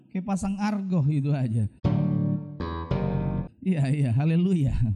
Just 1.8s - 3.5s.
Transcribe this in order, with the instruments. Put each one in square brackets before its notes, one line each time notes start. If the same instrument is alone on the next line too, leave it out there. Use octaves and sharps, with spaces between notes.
[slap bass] A2 D3 F#3 G3
E2
F#1 C3 D#3